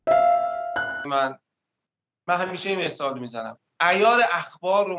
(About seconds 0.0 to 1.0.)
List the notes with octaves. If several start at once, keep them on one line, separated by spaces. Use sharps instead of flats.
E5 F5
F#6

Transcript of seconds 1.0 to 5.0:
من من همیشه این مثال می‌زنم. ایار اخبار رو